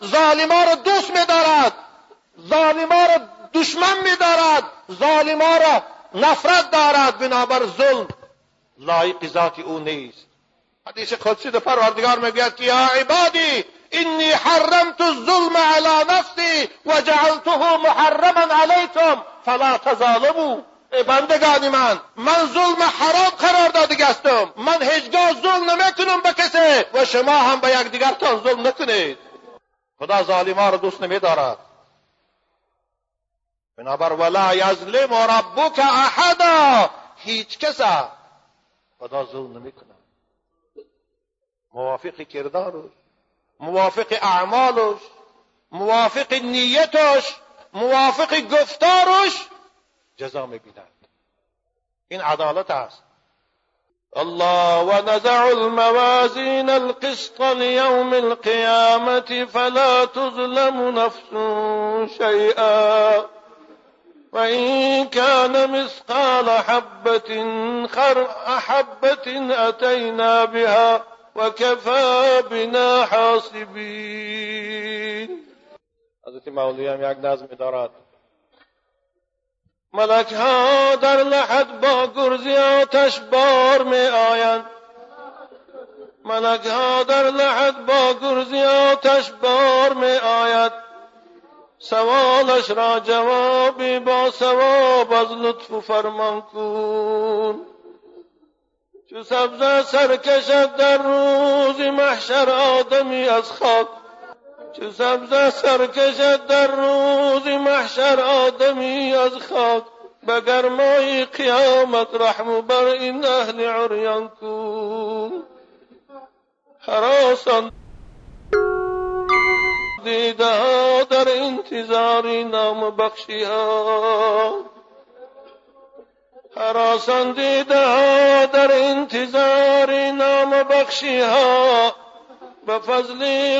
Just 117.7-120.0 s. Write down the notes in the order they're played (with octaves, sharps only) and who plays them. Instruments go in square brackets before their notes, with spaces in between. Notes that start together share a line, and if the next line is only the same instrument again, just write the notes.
[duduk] F#4 [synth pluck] G#4 F6
[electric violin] B5 C7 [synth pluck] D6 C#7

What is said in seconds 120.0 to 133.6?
دیده در انتظاری نام بخشی ها. حراسان دیده در انتظاری نام بخشی ها. به فضل